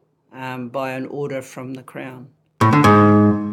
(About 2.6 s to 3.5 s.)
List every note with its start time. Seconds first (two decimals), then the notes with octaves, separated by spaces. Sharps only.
2.61 A2
2.73 D3
2.84 G#2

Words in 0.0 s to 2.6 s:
um, by an order from the Crown.